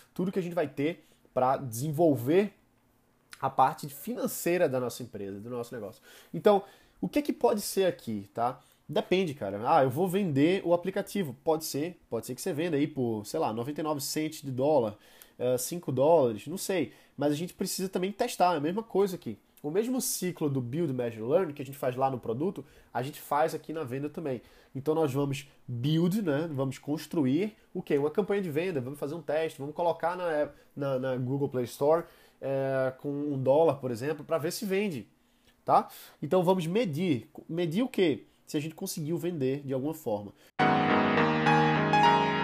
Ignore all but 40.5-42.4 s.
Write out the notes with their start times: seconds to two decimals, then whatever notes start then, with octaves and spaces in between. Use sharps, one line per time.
40.59 G#1 F#2 D#3 G#3 B3 F#5
40.88 G#1 F#2 D#3 G#3 B3
41.17 D#2 D#3 A#3
41.46 D#2 D#3 A#3 G#5
41.75 F#2 D#3 G#3
41.93 G#5
42.03 F#2 D#3 G#3 A#5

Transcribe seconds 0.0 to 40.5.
Tudo que a gente vai ter para desenvolver a parte financeira da nossa empresa, do nosso negócio. Então, o que, que pode ser aqui, tá? Depende, cara. Ah, eu vou vender o aplicativo. Pode ser, pode ser que você venda aí por, sei lá, 99 cents de dólar, 5 eh, dólares, não sei. Mas a gente precisa também testar, é a mesma coisa aqui. O mesmo ciclo do Build, Measure, Learn que a gente faz lá no produto, a gente faz aqui na venda também. Então nós vamos build, né? vamos construir o quê? Uma campanha de venda, vamos fazer um teste, vamos colocar na, na, na Google Play Store é, com um dólar, por exemplo, para ver se vende. Tá? Então vamos medir. Medir o quê? se a gente conseguiu vender de alguma forma.